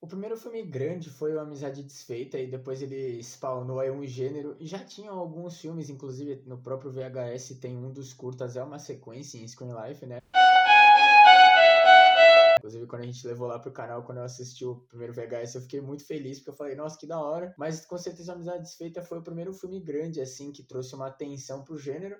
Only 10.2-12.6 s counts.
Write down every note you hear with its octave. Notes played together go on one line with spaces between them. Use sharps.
F#5
G#5
G#5
F#5
E5
F#5
E5